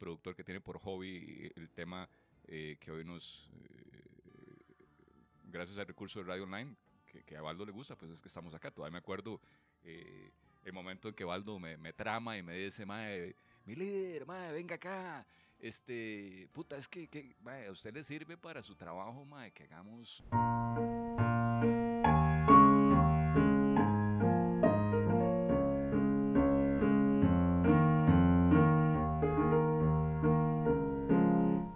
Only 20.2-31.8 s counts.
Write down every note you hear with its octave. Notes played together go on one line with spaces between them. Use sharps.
A#2 A#5
A#3
A#2
A#3
D#2 G#5
C#3 G#3 C#6
D#2
C#3 G#3
G#2 G#5
F3 A#3
G#2 D#5
A#4
F3 A#3
C#5
C#2 C#5
C#3 G#3
C#2 C#5
C#3 G#3
F2
D#3 A#3
F2
D#3 A#3
D#2
G#4
D#3 A#3
A#4
D#2
D#3 A#3
C#2 A#4
C#3 F3 G#3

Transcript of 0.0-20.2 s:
productor que tiene por hobby el tema eh, que hoy nos, eh, gracias al recurso de Radio Online, que, que, a Baldo le gusta, pues es que estamos acá. Todavía me acuerdo eh, el momento en que Baldo me, me trama y me dice, mae, mi líder, mae, venga acá. Este, puta, es que, que a usted le sirve para su trabajo, mae, que hagamos